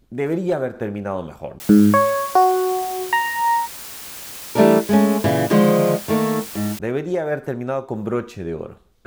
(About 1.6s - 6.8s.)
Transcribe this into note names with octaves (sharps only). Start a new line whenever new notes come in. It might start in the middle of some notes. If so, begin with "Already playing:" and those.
G#2
C#5
F#4
A#5
E3 G3 A3 A#3 D4 A#4
G#3 A3 C#4
A#2 C#3 E3
D3 D#3 F3 G#3 C5
D#3 A3 A#3 D#4
G#2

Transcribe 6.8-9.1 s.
Debería haber terminado con broche de oro.